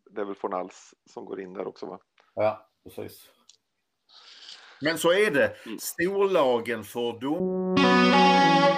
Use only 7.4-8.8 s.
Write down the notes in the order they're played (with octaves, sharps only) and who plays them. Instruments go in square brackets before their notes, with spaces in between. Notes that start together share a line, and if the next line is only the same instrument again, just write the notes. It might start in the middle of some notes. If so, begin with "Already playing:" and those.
Already playing: [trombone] F#3
[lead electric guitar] C#4
B3
[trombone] F#3 [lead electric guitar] C#4
[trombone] E3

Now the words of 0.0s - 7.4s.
Det är väl Fornals som går in där också va? Ja, precis. Men så är det. Mm. Storlagen får